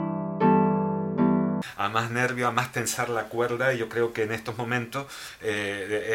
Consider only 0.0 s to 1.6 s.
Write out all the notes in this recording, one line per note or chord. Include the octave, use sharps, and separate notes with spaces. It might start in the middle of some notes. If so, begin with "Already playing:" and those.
Already playing: G2 E3 D4 E4
G2 E3 B3 A4
G2 E3 B3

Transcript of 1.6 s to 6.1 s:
a más nervio, a más tensar la cuerda y yo creo que en estos momentos eh,